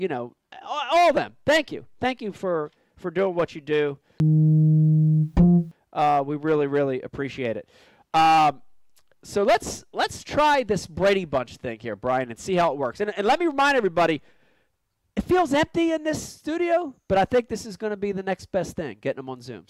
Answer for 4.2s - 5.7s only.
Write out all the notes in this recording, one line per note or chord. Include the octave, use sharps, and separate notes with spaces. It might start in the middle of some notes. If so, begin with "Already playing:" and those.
Already playing: D#3
F3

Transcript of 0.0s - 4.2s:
You know, all, of them. Thank you, thank you for for doing what you do.